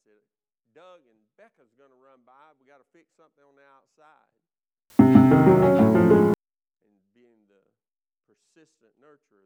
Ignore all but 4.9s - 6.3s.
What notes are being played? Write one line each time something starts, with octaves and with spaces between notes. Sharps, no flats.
C3
C3
D#3
F#3
C#4
A2
F3
G#3